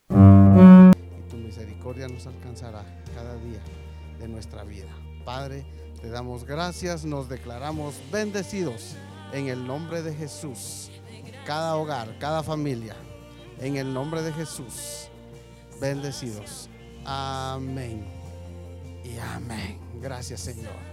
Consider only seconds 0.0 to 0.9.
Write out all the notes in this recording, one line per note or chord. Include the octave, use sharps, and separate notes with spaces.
G2
F#3